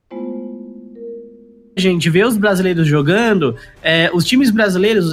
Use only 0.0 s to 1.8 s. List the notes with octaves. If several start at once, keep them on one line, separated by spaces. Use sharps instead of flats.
G#3 A3 B3 E4 F4 C5
A#4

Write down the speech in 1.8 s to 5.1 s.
gente vê os brasileiros jogando, é, os times brasileiros